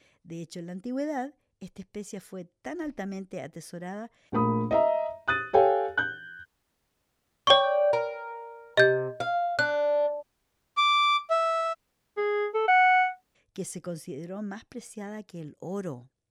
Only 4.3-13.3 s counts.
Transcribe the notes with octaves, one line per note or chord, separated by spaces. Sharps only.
A#1 A3 A#3 B5 D#6
D#5 E5 A#5
D#6 F#6 A6 D#7
G4 A4 C#5 F5 G5 G#5
F#6 G6
C#5 D5 G5 C#6
A#4
C3 D#5 G6
F5
D4 F#6
D6
E5
G#4
A4
F#5